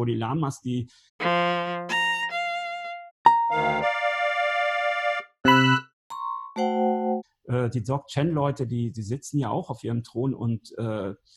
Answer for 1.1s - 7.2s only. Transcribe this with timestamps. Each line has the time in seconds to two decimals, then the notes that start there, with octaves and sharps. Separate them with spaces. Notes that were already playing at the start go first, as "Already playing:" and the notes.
1.20 F3
1.89 A#5
2.31 F5
3.26 A#5
3.51 D2 D#3 F5
3.81 D5 F5
5.45 C3 B5 E6 F#6
6.10 A#5 C6 C#6
6.56 A3 F#4 C5 F#5 G5